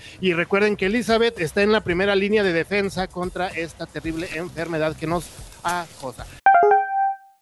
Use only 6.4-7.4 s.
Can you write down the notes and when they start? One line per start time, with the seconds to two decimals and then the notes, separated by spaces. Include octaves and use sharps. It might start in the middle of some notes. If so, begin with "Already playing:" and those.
6.46 G5
6.54 F5
6.63 G#4
6.71 G5